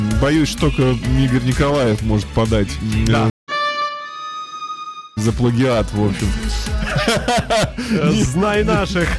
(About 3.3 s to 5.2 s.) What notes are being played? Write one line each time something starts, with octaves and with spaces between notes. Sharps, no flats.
D5
D#6